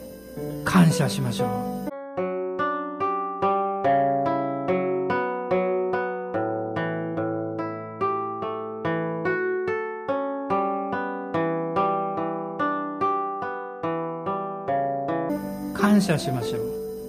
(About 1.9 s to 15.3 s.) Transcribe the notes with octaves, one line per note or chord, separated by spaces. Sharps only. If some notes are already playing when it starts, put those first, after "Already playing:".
Already playing: C#4
F#3
D4
G4
G3
C#3
E4
F#3
B3
F#3
B3
A2
E3
A2
E4
G4
A3
E3
F#4
A4
C#4
G3
B3
E3
G3
E3
D4
G4
B3
E3
G3
C#3
E3